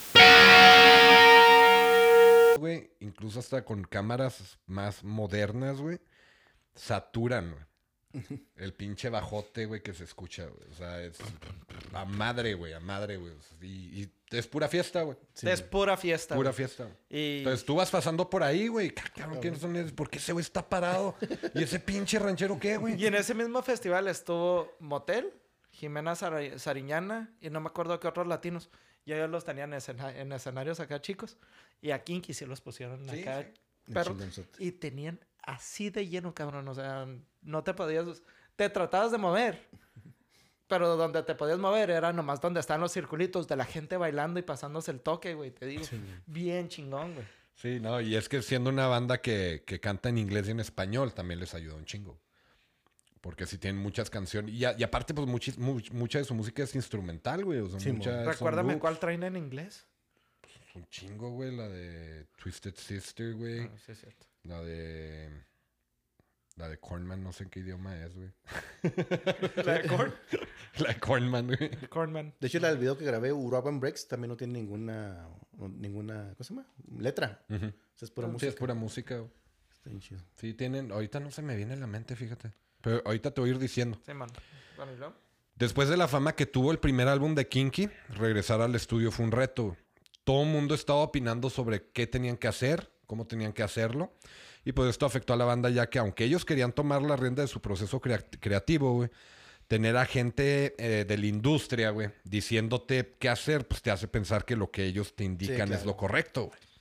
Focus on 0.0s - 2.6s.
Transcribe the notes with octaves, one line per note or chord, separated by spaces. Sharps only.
A#4 F#5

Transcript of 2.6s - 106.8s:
güey, incluso hasta con cámaras más modernas, güey, saturan, güey. El pinche bajote, güey, que se escucha, güey. O sea, es a madre, güey, a madre, güey. Y, y es pura fiesta, güey. Es pura fiesta. Pura güey. fiesta. Y Entonces tú vas pasando por ahí, güey. "Ah, Cabrón, ¿quiénes son esos? ¿Por qué ese güey está parado? ¿Y ese pinche ranchero qué, güey? Y en ese mismo festival estuvo Motel, Jimena Sariñana y no me acuerdo qué otros latinos. Y ellos los tenían en, escena- en escenarios acá chicos. Y a Kinky sí los pusieron Sí, acá. sí. Pero, y tenían así de lleno, cabrón. O sea, no te podías... Te tratabas de mover. Pero donde te podías mover era nomás donde están los circulitos de la gente bailando y pasándose el toque, güey. Te digo. Bien chingón, güey. Sí, no, y es que siendo una banda que, que canta en inglés y en español también les ayuda un chingo. Porque sí tienen muchas canciones. Y, a- y aparte, pues muchis- mucha de su música es instrumental, güey. O sea, Sí, mucha- Recuérdame cuál traen en inglés. Un chingo, güey. La de Twisted Sister, güey. Ah, sí, es cierto. La de... La de Cornman, no sé en qué idioma es, güey. La de Corn. La de Cornman, güey. Cornman. De hecho, la del video que grabé, Urban Breaks, también no tiene ninguna, ninguna, ¿cómo se llama? Letra. O sea, es pura Sí, música. es pura música, güey. Está bien chido. Sí, tienen... Ahorita no se me viene a la mente, fíjate. Pero ahorita te voy a ir diciendo. Sí, man. Después de la fama que tuvo el primer álbum de Kinky, regresar al estudio fue un reto. Todo el mundo estaba opinando sobre qué tenían que hacer, cómo tenían que hacerlo. Y pues esto afectó a la banda ya que aunque ellos querían tomar la rienda de su proceso crea- creativo, güey, tener a gente eh, de la industria, güey, diciéndote qué hacer, pues te hace pensar que lo que ellos te indican claro. es lo correcto, güey.